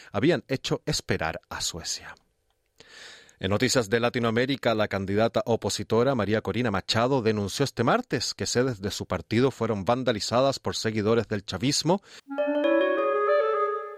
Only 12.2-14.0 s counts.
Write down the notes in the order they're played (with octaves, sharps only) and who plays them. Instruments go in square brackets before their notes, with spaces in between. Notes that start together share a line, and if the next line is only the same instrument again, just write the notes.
[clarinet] C#4
[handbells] D5
[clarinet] D4
[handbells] D5
[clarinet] E4 [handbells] C#5
[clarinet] F#4 [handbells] C#5
[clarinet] G#4 [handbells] C#5
[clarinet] G#4
D5
A4
G#4